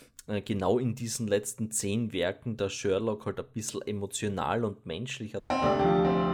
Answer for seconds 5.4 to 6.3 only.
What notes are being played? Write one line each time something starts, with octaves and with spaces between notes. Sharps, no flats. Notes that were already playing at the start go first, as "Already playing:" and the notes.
C4
D2 C3 A3 D4
G4
F3 F4
C4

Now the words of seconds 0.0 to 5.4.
äh, genau in diesen letzten zehn Werken der Sherlock halt ein bisschen emotional und menschlicher